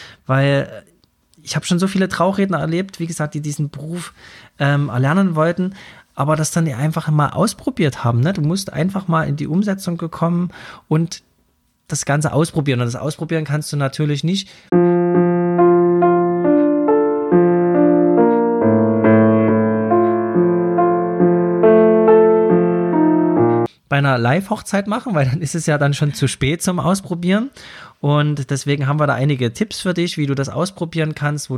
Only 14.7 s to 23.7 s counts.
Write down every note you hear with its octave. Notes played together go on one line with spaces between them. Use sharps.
F3
F3
F4
F4
D4
A4
F3
D4
A#3
A2
A2
A2
F4
F3
F4
F3
A3
A4
F3
D#4
A#2